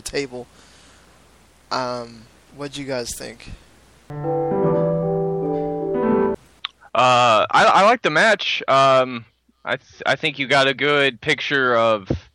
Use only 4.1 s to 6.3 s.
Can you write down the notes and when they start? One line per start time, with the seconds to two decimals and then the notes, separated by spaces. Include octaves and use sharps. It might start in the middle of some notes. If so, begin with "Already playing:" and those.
Already playing: D3
4.24 E4 B4 G5
4.51 G3
4.63 E3 B4 D5 A5 D6
5.02 G4 B4 G5
5.41 D4 A4 D5 G5 B5
5.80 E4 G4 D5
5.94 B3
6.03 A3
6.12 G3